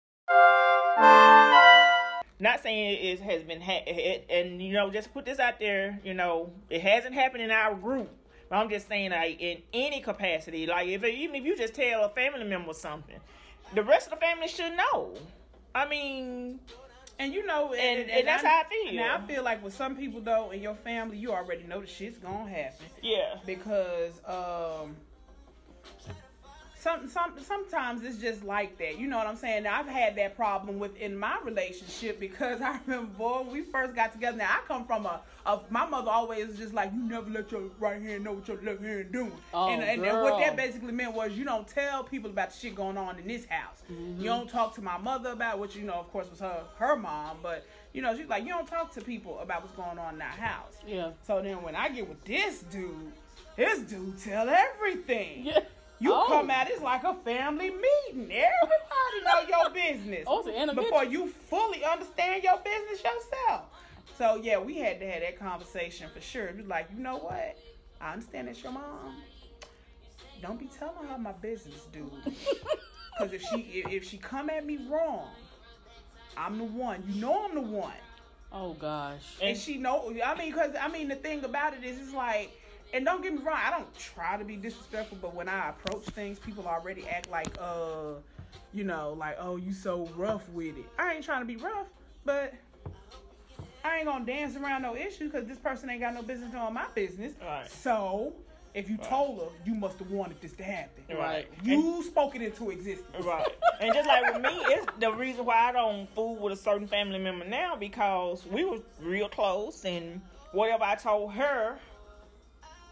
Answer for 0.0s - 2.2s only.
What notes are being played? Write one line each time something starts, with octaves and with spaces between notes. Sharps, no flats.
G4 C5 F5
A3 D4 C5 A5
F5 B5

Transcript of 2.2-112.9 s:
not saying it has been, ha- it, and you know, just put this out there, you know, it hasn't happened in our group. But I'm just saying, like in any capacity, like if even if you just tell a family member something, the rest of the family should know. I mean, And you know, And- and that's how I feel. Now I feel like with some people though in your family, you already know the shit's gonna happen. yeah, because um some, some sometimes it's just like that. You know what I'm saying? Now, I've had that problem within my relationship because I remember boy, when we first got together. Now I come from a, a my mother always was just like you never let your right hand know what your left hand doing. Oh, and and, and what that basically meant was you don't tell people about the shit going on in this house. Mm-hmm. You don't talk to my mother about which you know of course was her her mom, but you know she's like you don't talk to people about what's going on in that house. Yeah. So then when I get with this dude, this dude tell everything. Yeah. You Oh. come out, it's like a family meeting. Everybody know your business. Oh, it's. Before you fully understand your business yourself. So yeah, we had to have that conversation for sure. It was like, you know what? I understand that's your mom. Don't be telling her my business, dude. Cause if she if, she come at me wrong, I'm the one. You know I'm the one. Oh gosh. And she know. I mean, cause I mean the thing about it is, it's like, and don't get me wrong. I don't try to be disrespectful, but when I approach things, people already act like, uh, you know, like, oh, you so rough with it. I ain't trying to be rough, but I ain't gonna dance around no issue because this person ain't got no business knowing my business. Right. So if you told her, you must have wanted this to happen. Right. You spoke it into existence. Right. And just like with me, it's the reason why I don't fool with a certain family member now because we were real close and whatever I told her